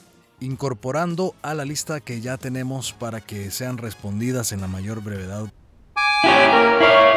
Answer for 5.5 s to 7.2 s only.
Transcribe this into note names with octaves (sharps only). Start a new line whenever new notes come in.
G#5 D6
E4 G4 C#5
A#3 C#4 A#4
E4 C#5 F5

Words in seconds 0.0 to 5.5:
incorporando a la lista que ya tenemos para que sean respondidas en la mayor brevedad